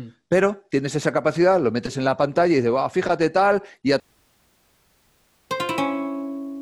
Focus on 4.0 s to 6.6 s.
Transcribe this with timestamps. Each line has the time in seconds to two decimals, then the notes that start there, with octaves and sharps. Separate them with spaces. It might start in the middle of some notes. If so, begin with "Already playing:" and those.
5.51 C5
5.60 F4
5.69 E4
5.78 C#4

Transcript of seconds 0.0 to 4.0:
Mm. Pero tienes esa capacidad, lo metes en la pantalla y dices, fíjate tal, y a